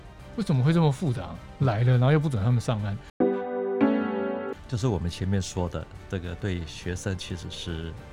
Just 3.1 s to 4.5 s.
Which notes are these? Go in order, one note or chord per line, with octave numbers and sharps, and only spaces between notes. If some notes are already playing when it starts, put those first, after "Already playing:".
G3 B3
A3 C#4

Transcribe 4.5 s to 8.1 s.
就是我们前面说的，这个对学生其实是